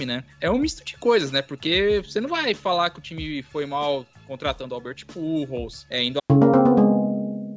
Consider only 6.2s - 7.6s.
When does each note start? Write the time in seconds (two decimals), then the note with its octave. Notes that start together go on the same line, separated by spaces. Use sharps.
6.30 C#3
6.42 A#3
6.54 C4
6.65 B3
6.77 G#3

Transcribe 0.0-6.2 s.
né? É um misto de coisas, né? Porque você não vai falar que o time foi mal contratando Albert Pujols, é, indo